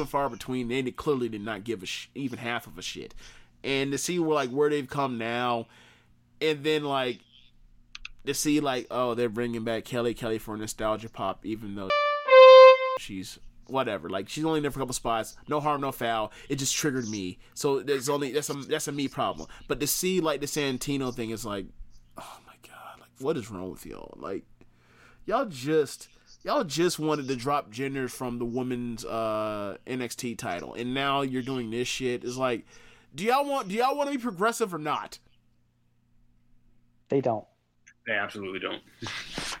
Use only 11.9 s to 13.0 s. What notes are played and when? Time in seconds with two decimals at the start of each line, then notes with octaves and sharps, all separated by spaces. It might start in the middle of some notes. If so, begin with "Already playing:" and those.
Already playing: D5
12.28 C5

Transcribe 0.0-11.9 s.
and far between they clearly did not give a sh- even half of a shit. And to see where like where they've come now and then like to see like oh they're bringing back Kelly. Kelly for nostalgia pop even though